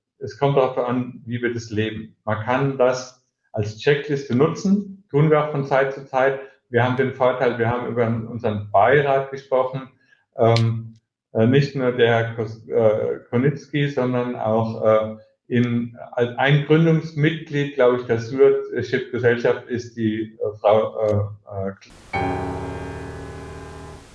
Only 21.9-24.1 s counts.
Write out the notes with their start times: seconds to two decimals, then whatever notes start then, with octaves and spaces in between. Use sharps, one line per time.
22.13 D#1 F#2 G5 C#7